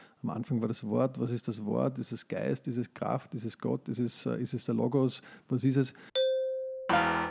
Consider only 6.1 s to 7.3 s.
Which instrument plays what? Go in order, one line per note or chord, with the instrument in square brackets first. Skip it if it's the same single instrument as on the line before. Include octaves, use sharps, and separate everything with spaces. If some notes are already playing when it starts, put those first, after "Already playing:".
[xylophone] C5
[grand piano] E1 E2 [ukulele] F5 B5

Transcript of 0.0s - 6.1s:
Am Anfang war das Wort, was ist das Wort? Ist es Geist, ist es Kraft, ist es Gott, ist es, äh, ist es der Logos, was ist es?